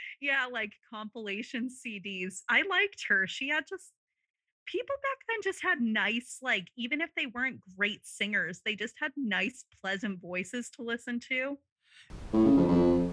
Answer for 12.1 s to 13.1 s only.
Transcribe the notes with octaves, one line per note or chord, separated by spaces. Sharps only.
A2
C#3
F2
F2